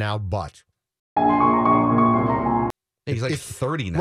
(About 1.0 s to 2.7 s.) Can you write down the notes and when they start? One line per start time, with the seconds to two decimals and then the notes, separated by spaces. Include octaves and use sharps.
1.16 A#1 G#5
1.29 C6
1.40 A#2 C#6
1.53 A#5
1.65 A#1 C#6
1.82 C#6
1.90 A#2
1.98 C#6
2.13 C2 C6
2.30 A#5
2.39 A#2
2.46 G#5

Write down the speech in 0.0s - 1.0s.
now, but.